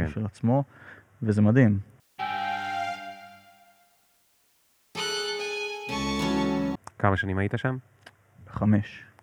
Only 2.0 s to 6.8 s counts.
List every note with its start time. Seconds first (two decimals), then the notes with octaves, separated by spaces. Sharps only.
2.19 G2 F5 G5 G#5 E6
4.95 G#4 A4 F#6
5.38 G#5
5.89 C#2 C#4 A4 A5 C#6
6.19 E3 F#3 C#4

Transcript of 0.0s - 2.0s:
בשל עצמו, וזה מדהים.